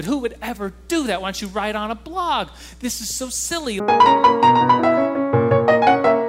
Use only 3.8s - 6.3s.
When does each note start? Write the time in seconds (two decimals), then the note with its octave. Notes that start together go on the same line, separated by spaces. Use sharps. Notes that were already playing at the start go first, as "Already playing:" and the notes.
Already playing: G#3
3.88 A#3 G#5
4.00 B5
4.06 C#4 A#5
4.24 A#3 B5
4.43 B2 A#5
4.55 A#5
4.61 B2
4.69 B5
4.79 E4 E5
4.97 C#4
5.15 C#4
5.33 A#2
5.50 A#2 C#5
5.68 A#3 D#5
5.82 G#5
5.87 C#4 F#5
6.04 A#3 E5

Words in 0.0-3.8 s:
Who would ever do that? Why don't you write on a blog? This is so silly.